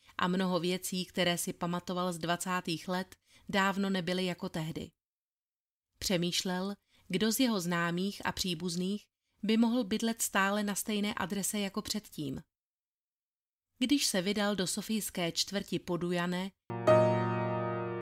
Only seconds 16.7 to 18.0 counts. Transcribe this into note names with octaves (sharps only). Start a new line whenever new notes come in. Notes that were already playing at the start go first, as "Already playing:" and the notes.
Already playing: A#2 F#3
A#2 F#3 D#5